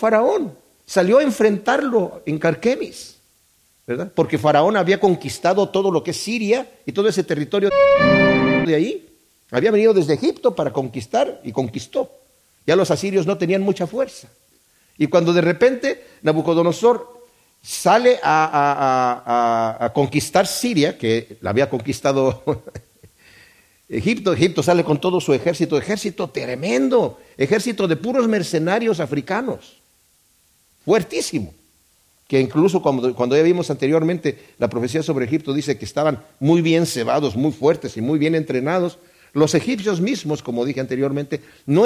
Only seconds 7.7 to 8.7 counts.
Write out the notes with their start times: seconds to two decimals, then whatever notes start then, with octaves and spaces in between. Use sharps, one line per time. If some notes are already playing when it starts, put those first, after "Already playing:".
Already playing: C#5
7.97 E2 C3 D#3 G3 D5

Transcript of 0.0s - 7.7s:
faraón salió a enfrentarlo en Carquemis, ¿verdad? Porque faraón había conquistado todo lo que es Siria y todo ese territorio